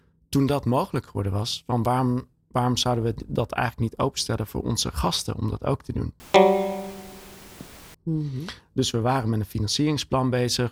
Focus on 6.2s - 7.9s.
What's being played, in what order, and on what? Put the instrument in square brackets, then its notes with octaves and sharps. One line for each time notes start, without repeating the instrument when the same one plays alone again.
[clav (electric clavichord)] F#3 G3